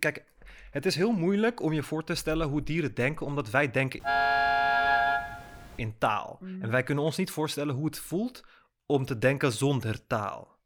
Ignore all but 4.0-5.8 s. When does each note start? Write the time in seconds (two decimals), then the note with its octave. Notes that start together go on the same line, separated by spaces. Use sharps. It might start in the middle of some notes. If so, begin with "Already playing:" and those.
4.06 F5 G#5